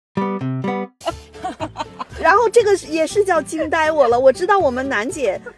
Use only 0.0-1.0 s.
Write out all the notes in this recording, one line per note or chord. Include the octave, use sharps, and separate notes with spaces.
G3 B3
C3
G3 B3